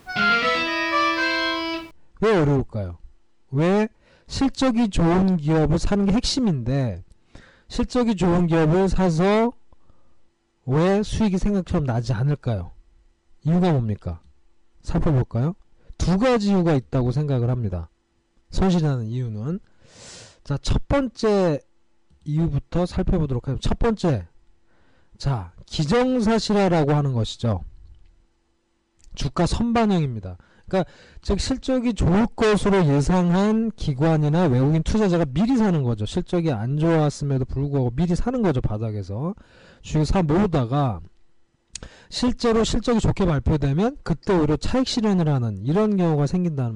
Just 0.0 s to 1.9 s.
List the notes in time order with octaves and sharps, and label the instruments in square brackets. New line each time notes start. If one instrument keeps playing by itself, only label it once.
[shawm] F#5
[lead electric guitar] G#3 [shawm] F5
[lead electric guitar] A#3
[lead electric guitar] B3 [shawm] E5
[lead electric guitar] E4
[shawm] D#5
D5
C5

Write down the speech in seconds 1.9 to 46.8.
왜 어려울까요? 왜 실적이 좋은 기업을 사는 게 핵심인데 실적이 좋은 기업을 사서 왜 수익이 생각처럼 나지 않을까요? 이유가 뭡니까? 살펴볼까요? 두 가지 이유가 있다고 생각을 합니다. 손실이 나는 이유는 자, 첫 번째 이유부터 살펴보도록 하겠습니다. 첫 번째, 자, 기정사실화라고 하는 것이죠. 주가 선반영입니다. 그러니까 즉 실적이 좋을 것으로 예상한 기관이나 외국인 투자자가 미리 사는 거죠. 실적이 안 좋았음에도 불구하고 미리 사는 거죠. 바닥에서 주식 사 모으다가 실제로 실적이 좋게 발표되면 그때 오히려 차익 실현을 하는 이런 경우가 생긴다는